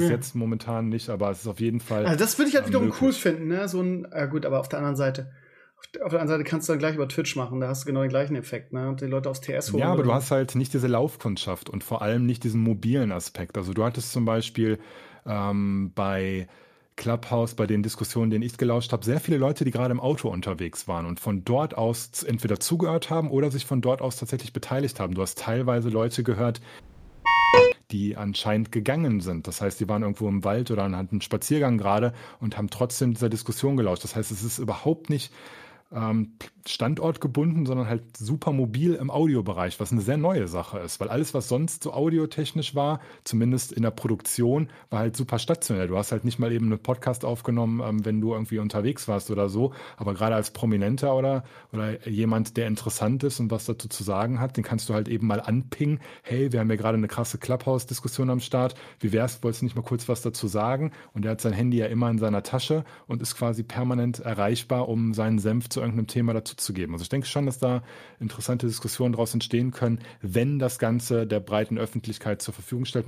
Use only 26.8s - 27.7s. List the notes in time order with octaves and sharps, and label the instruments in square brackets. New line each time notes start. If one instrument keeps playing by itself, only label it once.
[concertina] A#5 C#6
[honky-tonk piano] B4 D#7